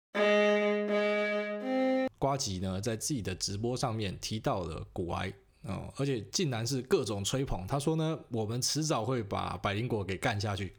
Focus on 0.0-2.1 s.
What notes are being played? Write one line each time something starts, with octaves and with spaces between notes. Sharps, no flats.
G#3
G#3
C4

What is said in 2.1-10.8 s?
瓜吉呢，在自己的直播上面提到了股癌，哦，而且竟然是各种吹捧。他说呢，我们迟早会把百灵果给干下去。